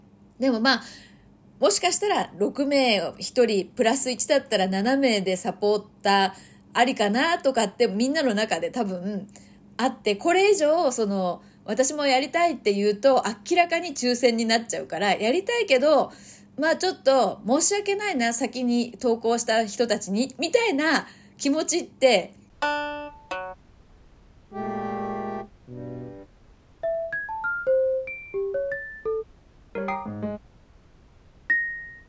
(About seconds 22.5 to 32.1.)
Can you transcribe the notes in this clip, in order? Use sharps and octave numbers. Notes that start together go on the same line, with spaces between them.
D4
F#3
A#2 G#3 A3 G4
G2 B2
E5
G#6
A5
F6
C5
D7
G4
C#5
A6
A4
G3 A#4 C#5
G5 A#5 D6 D#6 C7
G#2
G#3
A#6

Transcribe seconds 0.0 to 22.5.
でもまあ、もしかしたら6名を1人プラス1だったら7名でサポーター ありかなとかってみんなの中で多分あって、これ以上その私もやりたいって言うと明らかに抽選になっちゃうから、やりたいけど、まあちょっと申し訳ないな、先に投稿した人たちに、みたいな気持ちって